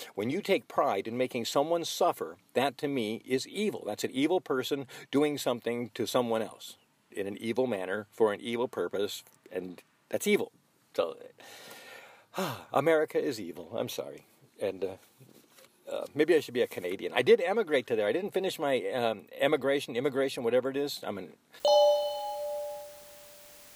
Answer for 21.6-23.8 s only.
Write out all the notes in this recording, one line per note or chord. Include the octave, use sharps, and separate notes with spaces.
D5 G#5